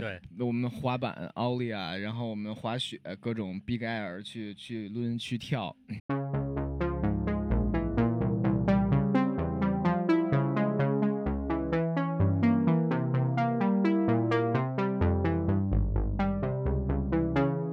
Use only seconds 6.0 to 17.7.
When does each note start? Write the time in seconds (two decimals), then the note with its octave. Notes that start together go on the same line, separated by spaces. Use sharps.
6.09 C#3
6.33 C#2
6.56 C#2
6.80 F3
7.03 G#2
7.27 G#3
7.50 A#1
7.74 E3
7.97 A#2
8.21 C2
8.44 C2
8.68 G3
8.91 C#3
9.14 C4
9.38 E2
9.61 G3
9.85 F3
10.09 E4
10.32 C#3
10.56 G#3
10.79 C#3
11.02 G#3
11.26 C#2
11.49 E3
11.72 E3
11.96 C#4
12.20 G2
12.43 A#3
12.67 E3
12.91 C3
13.14 C3
13.37 A#3
13.60 G3
13.84 E4
14.08 A#2
14.31 A#3
14.54 C3
14.78 G3
15.01 F2
15.24 E3
15.48 G2
15.71 G#1
15.95 G#1
16.19 G3
16.42 C3
16.65 C#2
16.89 C#2
17.12 E3
17.36 C#3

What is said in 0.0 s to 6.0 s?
对，我们滑板奥利啊，然后我们滑雪各种 big air 去去抡去跳，